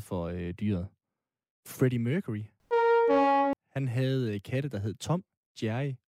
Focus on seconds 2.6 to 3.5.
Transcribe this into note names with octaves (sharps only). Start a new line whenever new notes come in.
A#4
C#4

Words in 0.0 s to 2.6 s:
for øh, dyret. Freddie Mercury,